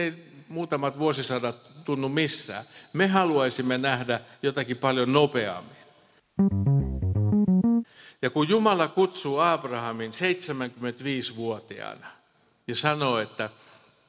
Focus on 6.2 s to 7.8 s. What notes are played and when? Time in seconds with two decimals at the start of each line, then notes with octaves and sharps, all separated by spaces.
6.39 G3
6.51 G2
6.66 C#3
6.80 C2
7.02 F#2
7.15 G#2
7.32 G#3
7.48 F#3
7.64 A#3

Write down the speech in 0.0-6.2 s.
ei muutamat vuosisadat tunnu missään. Me haluaisimme nähdä jotakin paljon nopeammin.